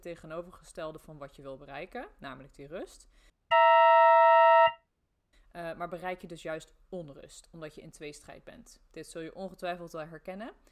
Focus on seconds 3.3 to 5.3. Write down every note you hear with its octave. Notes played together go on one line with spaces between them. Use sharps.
E5 A#5